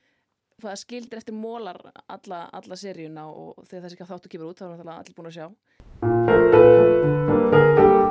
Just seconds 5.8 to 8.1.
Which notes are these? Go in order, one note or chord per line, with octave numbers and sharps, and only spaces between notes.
A#2
F3 A3 A#4 C5
A#2 A4 B4
F3 A3
D3
G3 A#3 D4
D3 G#4 A#4
G3 A#3 D4 G4 A4